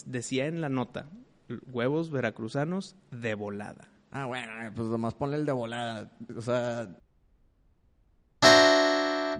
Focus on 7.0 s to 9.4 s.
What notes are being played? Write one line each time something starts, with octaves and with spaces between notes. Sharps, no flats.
D4 E4 F#4 C5 A#5